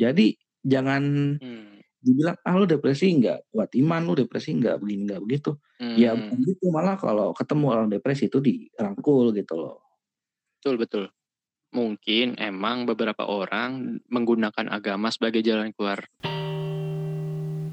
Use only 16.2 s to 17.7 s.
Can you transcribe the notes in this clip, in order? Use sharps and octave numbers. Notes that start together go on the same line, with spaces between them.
D#3 G4 D5 A#5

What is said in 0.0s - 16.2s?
Jadi jangan Hmm. Dibilang ah lu depresi nggak kuat iman lu depresi nggak begini nggak begitu. Ya Hmm. bukan gitu malah kalau ketemu orang depresi itu dirangkul gitu loh. Betul betul. Mungkin emang beberapa orang menggunakan agama sebagai jalan keluar